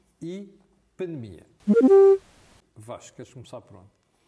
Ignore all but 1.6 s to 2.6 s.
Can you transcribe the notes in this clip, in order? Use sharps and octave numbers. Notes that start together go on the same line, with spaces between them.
G#3
A#4
C4
G4